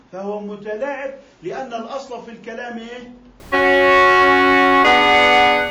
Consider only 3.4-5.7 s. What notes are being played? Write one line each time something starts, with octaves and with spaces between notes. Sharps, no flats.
C#4 F#4
B3 D4 G#4 B4 F#5